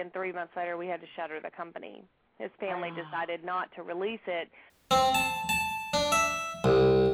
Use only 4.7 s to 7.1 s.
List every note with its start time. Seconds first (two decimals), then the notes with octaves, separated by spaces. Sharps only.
4.91 C4
5.15 A5
5.49 A5
5.94 D4
6.12 E5
6.64 C2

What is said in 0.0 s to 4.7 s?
And three months later, we had to shutter the company. His family decided not to release it,